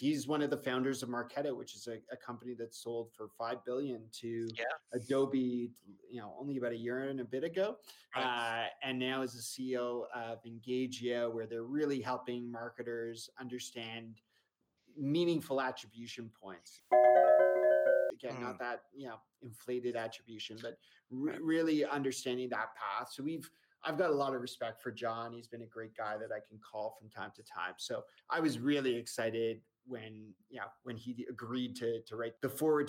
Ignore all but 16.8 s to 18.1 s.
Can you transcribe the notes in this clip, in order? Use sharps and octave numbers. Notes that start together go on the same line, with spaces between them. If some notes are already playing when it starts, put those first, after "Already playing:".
F#4 D#5 F#5
F#4 D#5 F#5
C#5 F5
A#4 D#5
F#4 C#5
F#4
D#5
C#5
C5 C#5